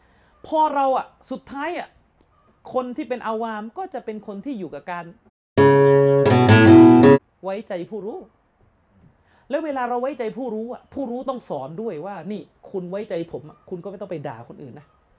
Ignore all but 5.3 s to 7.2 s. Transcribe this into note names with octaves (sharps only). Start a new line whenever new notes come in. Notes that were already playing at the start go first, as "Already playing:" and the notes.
C#3
C#3
B2
A2
B2
C#3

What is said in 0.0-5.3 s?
พอเราอะสุดท้ายอะคนที่เป็นอาวามก็จะเป็นคนที่อยู่กับการ